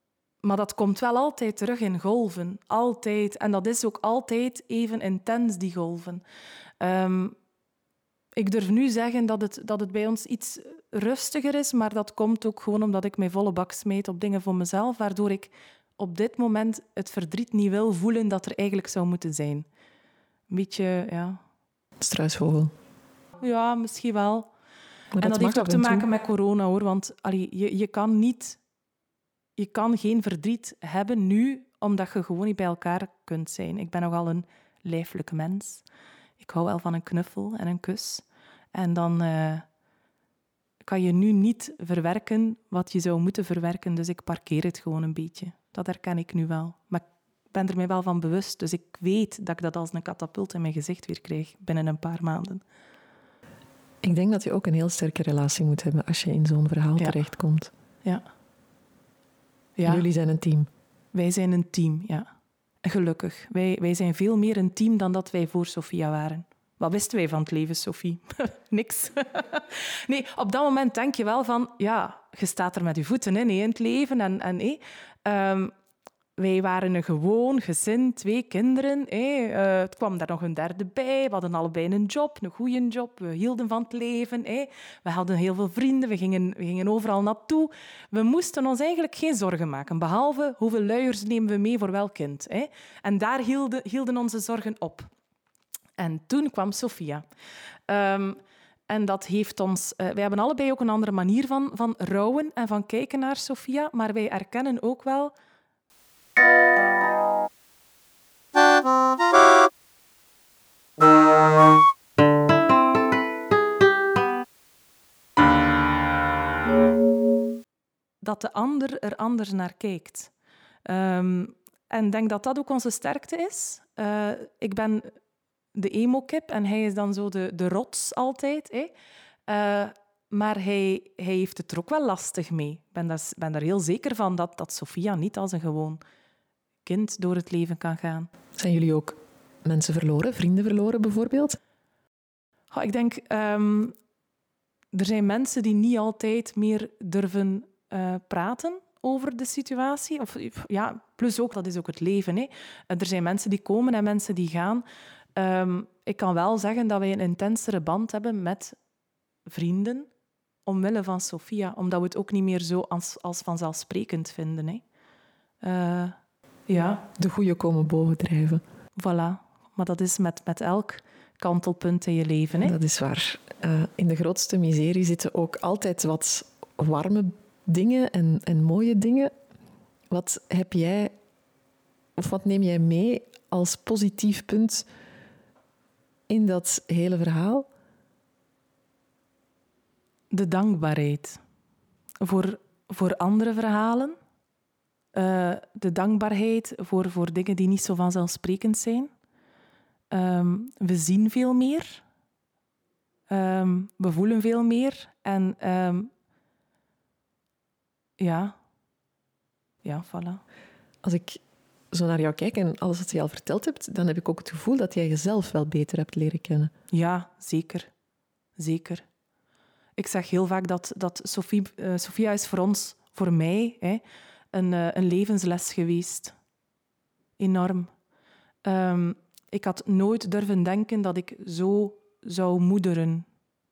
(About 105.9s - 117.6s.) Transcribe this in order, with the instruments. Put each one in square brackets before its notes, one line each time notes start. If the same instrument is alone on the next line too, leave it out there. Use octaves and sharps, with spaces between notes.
[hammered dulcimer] B3 F4 D#5 [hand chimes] A6 A#6 C#7
[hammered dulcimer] G3
D#4 G#4
[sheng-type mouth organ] D4 F#4 G5 A5
C4
F4 A#5
E4 F#4 G4 C#5 F5 D6
[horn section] D#3 [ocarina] E6
[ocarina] C#6
[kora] D3
E4
C4
A4
B4
G#4
G4
B3
[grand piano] D#2 D3 B5
[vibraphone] A#3 G#4 C#5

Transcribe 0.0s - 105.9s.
maar dat komt wel altijd terug in golven. Altijd. En dat is ook altijd even intens, die golven. Ehm, ik durf nu zeggen dat het, dat het bij ons iets rustiger is, maar dat komt ook gewoon omdat ik mij volle bak smijt op dingen voor mezelf, waardoor ik op dit moment het verdriet niet wil voelen dat er eigenlijk zou moeten zijn. Een beetje, ja, Struisvogel. ja misschien wel. en dat heeft ook te maken met corona hoor. Want allee, je, je kan niet. Je kan geen verdriet hebben nu, omdat je gewoon niet bij elkaar kunt zijn. Ik ben nogal een lijfelijk mens. Ik hou wel van een knuffel en een kus. En dan uh, kan je nu niet verwerken wat je zou moeten verwerken. Dus ik parkeer het gewoon een beetje. Dat herken ik nu wel. Maar ik ben er mij wel van bewust. Dus ik weet dat ik dat als een katapult in mijn gezicht weer krijg binnen een paar maanden. Ik denk dat je ook een heel sterke relatie moet hebben als je in zo'n verhaal terechtkomt. Ja. ja. Jullie zijn een team. Wij zijn een team, ja. Gelukkig. Wij, wij zijn veel meer een team dan dat wij voor Sofia waren. Wat wisten wij van het leven, Sophie? Niks. nee, op dat moment denk je wel van, ja, je staat er met je voeten in, in het leven. En, en um, wij waren een gewoon gezin, twee kinderen. Uh, het kwam daar nog een derde bij. We hadden allebei een job, een goede job. We hielden van het leven. We hadden heel veel vrienden. We gingen, we gingen overal naartoe. We moesten ons eigenlijk geen zorgen maken. Behalve hoeveel luiers nemen we mee voor welk kind. En daar hielden, hielden onze zorgen op. En toen kwam Sophia. Um, en dat heeft ons... Uh, wij hebben allebei ook een andere manier van, van rouwen en van kijken naar Sophia. Maar wij erkennen ook wel